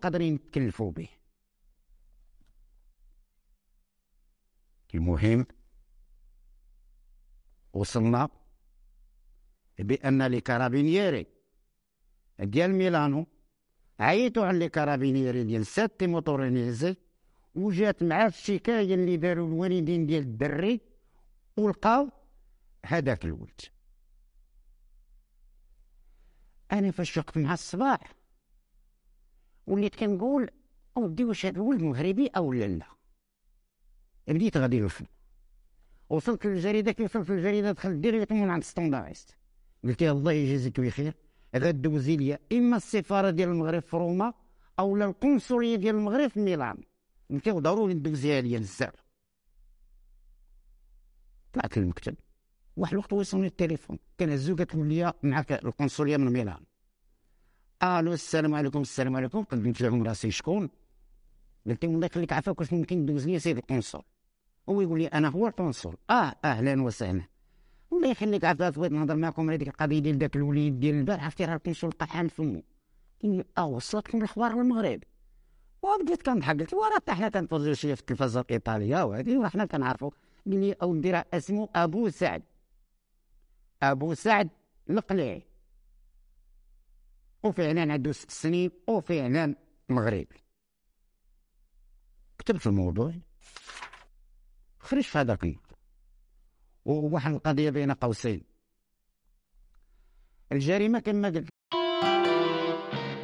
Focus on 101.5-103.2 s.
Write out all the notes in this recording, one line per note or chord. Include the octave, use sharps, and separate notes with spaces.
E4 F4
G3 G4
E4 B4 D5
C#2 A#4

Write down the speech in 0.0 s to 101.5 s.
قادرين يتكلفوا به. المهم وصلنا بأن les carabinieri ديال ميلانو عيطوا على les carabinieri ديال Settimo Torinese وجات معاه الشكاية اللي داروا الوالدين ديال الدري ولقاو هذاك الولد. أنا فاش وقت مع الصباح وليت كنقول اودي واش هذا الولد مغربي أو لا لا. بديت غادي نفهم. وصلت للجريدة كي وصلت للجريدة دخلت direct من عند standardiste قلت له الله يجازيك بخير. غدوزي لي إما السفارة ديال المغرب في روما أو القنصلية ديال المغرب في ميلان. له ضروري ندوزيها ليا بزاف. طلعت للمكتب واحد الوقت وصلني التليفون. كنهزو قالت لي معاك القنصلية من ميلان. ألو السلام عليكم السلام عليكم. قدمت لهم راسي شكون؟ قلت له الله يخليك عافاك واش ممكن ندوز لي سيد القنصل؟ هو يقول لي أنا هو القنصل. آه أهلا وسهلا. الله يخليك عافاك بغيت نهضر معكم على ديك القضية ديال داك الوليد ديال البارح عرفتي راه القنصل طحان فمو آه وصلتكم الأخبار للمغرب وبديت كنضحك قلت وراه حتى حنا كنتفرجوا شوية في التلفازه الإيطالية وهذه وحنا كنعرفوا قال لي اودي راه اسمه أبو سعد. أبو سعد القليعي وفعلا عنده ست سنين وفعلا مغربي كتبت الموضوع. خرج في هذاك وواحد القضية بين قوسين. الجريمة كما قلت